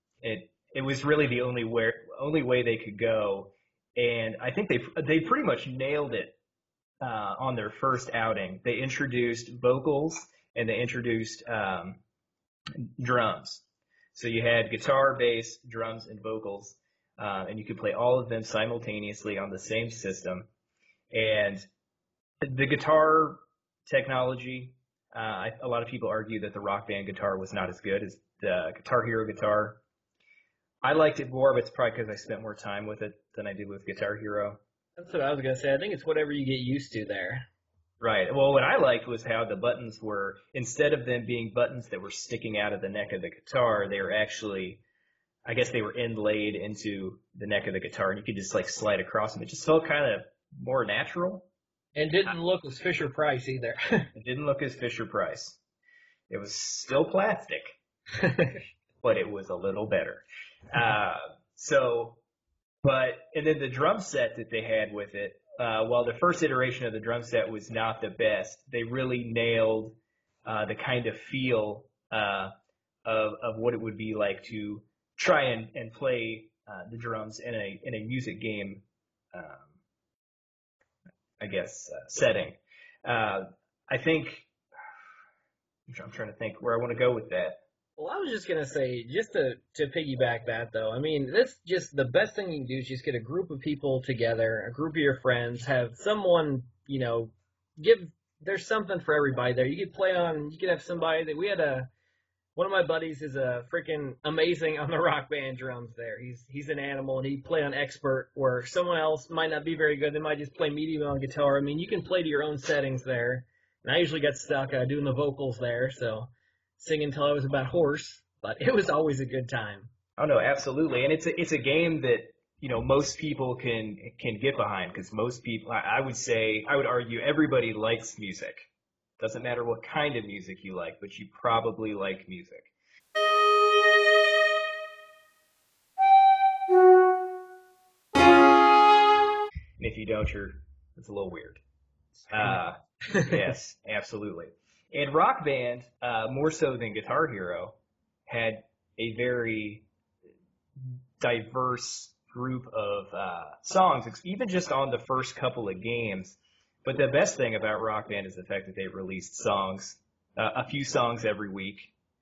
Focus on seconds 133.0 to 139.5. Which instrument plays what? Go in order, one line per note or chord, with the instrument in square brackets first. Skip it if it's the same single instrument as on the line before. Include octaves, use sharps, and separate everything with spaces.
[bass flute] G#4 [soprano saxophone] D#5
[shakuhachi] G5
F#4
[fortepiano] C#4 F4 [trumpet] G#4